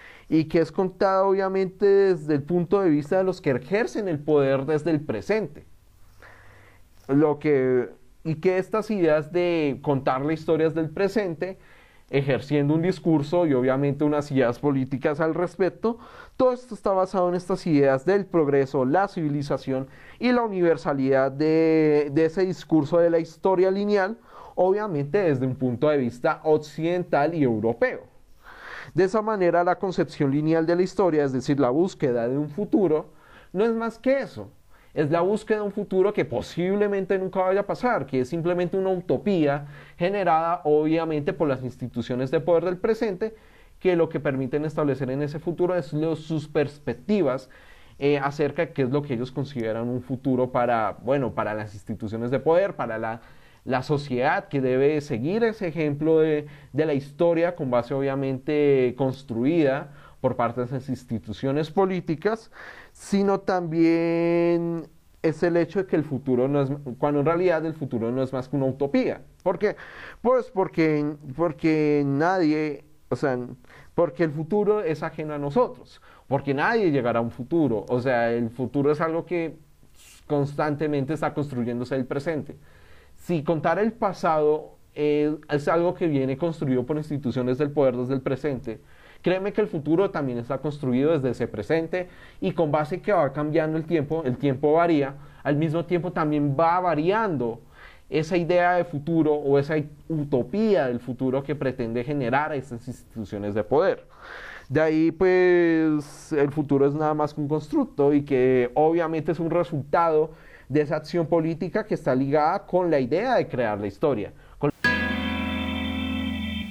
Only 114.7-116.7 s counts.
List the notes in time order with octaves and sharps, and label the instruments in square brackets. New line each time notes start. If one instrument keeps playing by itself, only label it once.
[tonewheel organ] E2 G3 A3 [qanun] B3 [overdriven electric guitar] C4 D#4 [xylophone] G#6